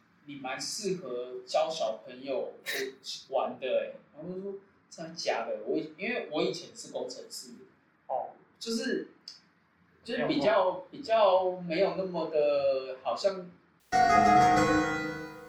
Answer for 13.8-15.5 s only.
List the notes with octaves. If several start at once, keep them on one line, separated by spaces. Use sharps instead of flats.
A#3 F#4
G#4
G#2
G#4
D#3
A#4
D#3 B4